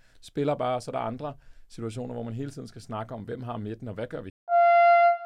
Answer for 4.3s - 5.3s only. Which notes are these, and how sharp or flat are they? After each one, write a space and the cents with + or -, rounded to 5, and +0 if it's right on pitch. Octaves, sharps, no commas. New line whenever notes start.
F5 -20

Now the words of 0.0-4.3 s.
spiller bare, så er der andre situationer, hvor man hele tiden skal snakke om, hvem har midten, og hvad gør vi